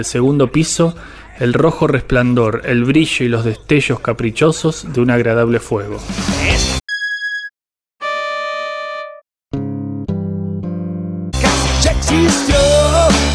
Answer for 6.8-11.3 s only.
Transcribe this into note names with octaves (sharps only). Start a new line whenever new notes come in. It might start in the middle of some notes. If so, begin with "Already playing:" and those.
G#6
D5 D#5
G#2 C#3
G2 E3 G3
G2 F3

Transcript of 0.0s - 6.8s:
segundo piso el rojo resplandor, el brillo y los destellos caprichosos de un agradable fuego.